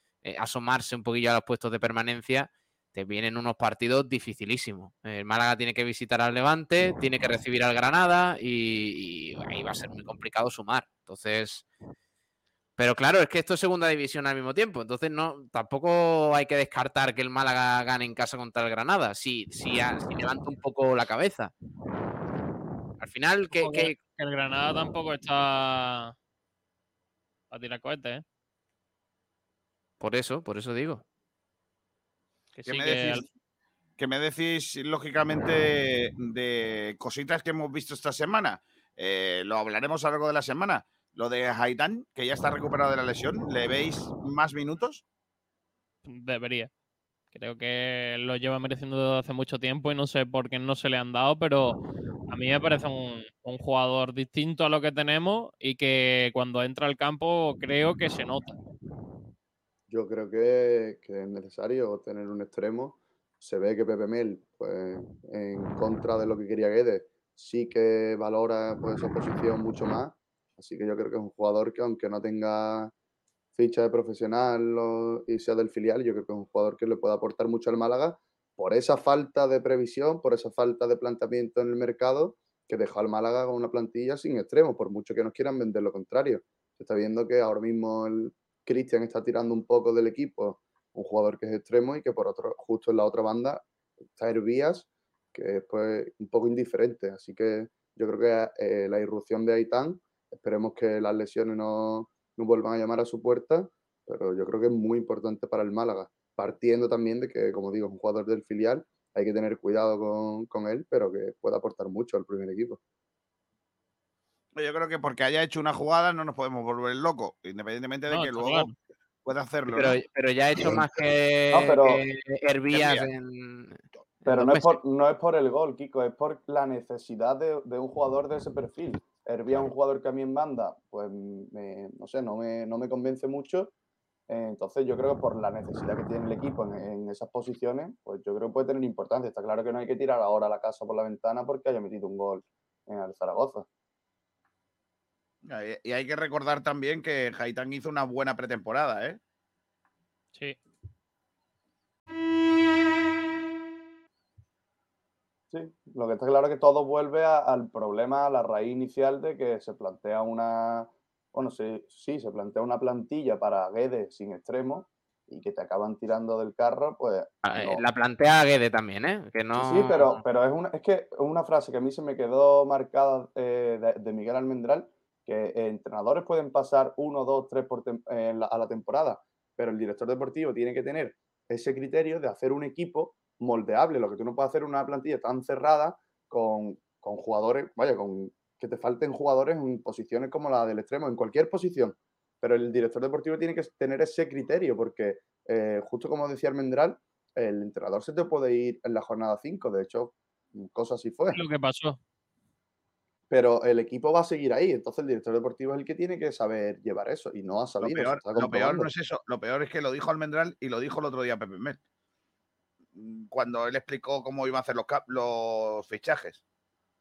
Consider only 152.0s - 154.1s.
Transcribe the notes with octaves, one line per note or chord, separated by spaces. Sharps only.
E4